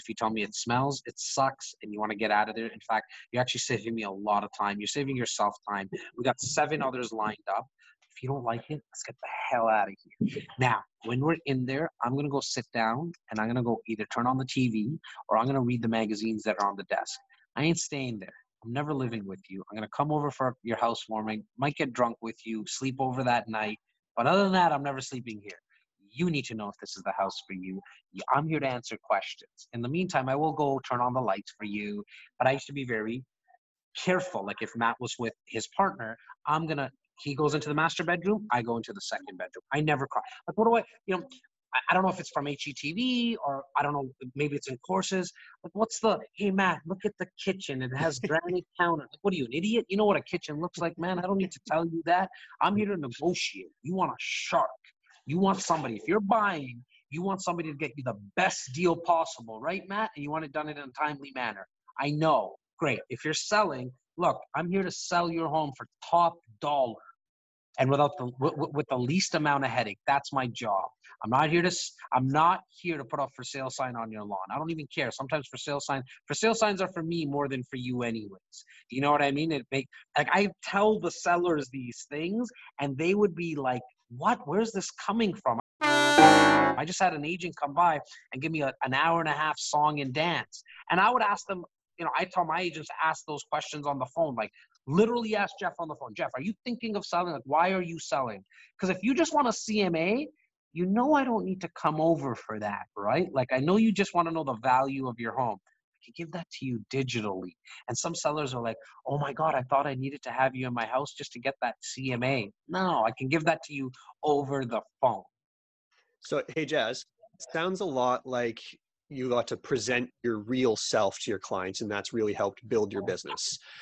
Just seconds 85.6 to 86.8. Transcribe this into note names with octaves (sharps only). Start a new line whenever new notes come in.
C3 D4 E4
G#1 D#3 C#4 E4 F#4 G5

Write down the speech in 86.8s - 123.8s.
I just had an agent come by and give me a, an hour and a half song and dance. And I would ask them, you know, I tell my agents to ask those questions on the phone. Like, literally ask Jeff on the phone, Jeff, are you thinking of selling? Like, why are you selling? Because if you just want a CMA, you know I don't need to come over for that, right? Like, I know you just want to know the value of your home. I can give that to you digitally. And some sellers are like, oh my God, I thought I needed to have you in my house just to get that CMA. No, I can give that to you over the phone. So, hey, Jas, sounds a lot like you got to present your real self to your clients, and that's really helped build your business.